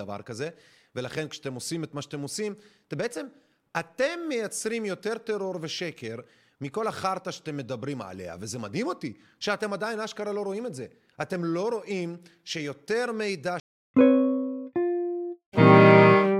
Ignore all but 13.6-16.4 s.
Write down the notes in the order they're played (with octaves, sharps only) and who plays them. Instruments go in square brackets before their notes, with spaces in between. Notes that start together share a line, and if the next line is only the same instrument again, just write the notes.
[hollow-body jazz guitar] C4 B4 C#5
F4
[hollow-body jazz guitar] A#2 E3 C4 [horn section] D#3 [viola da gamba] G3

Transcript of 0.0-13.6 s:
דבר כזה. ולכן כשאתם עושים את מה שאתם עושים, אתם בעצם, אתם מייצרים יותר טרור ושקר מכל החרטא שאתם מדברים עליה, וזה מדהים אותי שאתם עדיין אשכרה לא רואים את זה. אתם לא רואים שיותר מידע